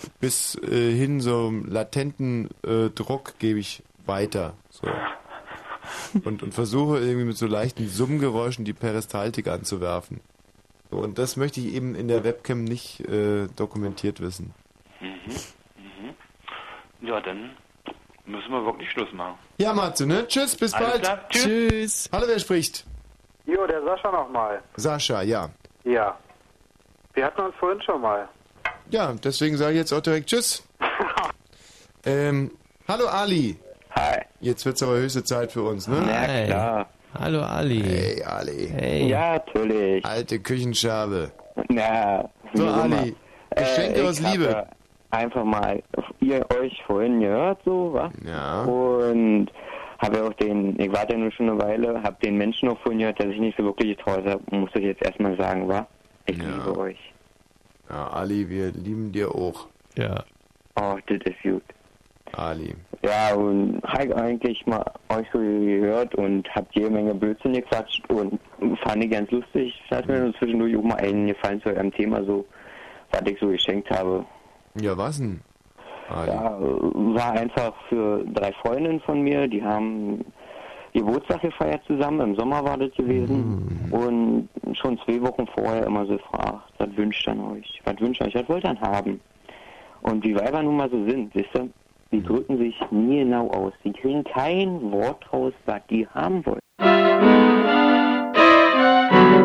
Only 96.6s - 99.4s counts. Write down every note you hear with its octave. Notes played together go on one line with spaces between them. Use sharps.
G3 F4 E5
G#3 A3 B3 D#4
B3 D4 F5
E4 C5 D5 D#5
C4 F#5
D3 E3 F#3 G3 B3 B5